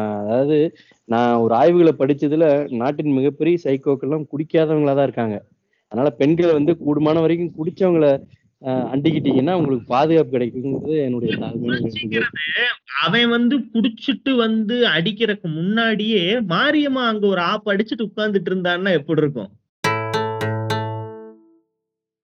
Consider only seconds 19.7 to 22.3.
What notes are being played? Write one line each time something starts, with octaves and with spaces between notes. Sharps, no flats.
A2 E4
A3
A2
A3